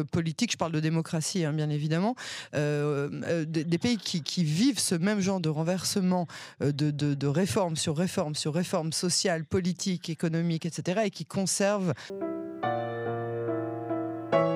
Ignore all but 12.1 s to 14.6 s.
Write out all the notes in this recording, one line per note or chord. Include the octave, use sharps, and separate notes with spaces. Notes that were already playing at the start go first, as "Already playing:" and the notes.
Already playing: G3
E4
A#2 D5 F#5
A#2
E4
E4
E3 C#5 E5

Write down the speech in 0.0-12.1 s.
politique? Je parle de démocratie, hein, bien évidemment. des, pays qui, qui, vivent ce même genre de renversement de, de, de réforme sur réforme sur réforme sociale, politique, économique, etc., et qui conservent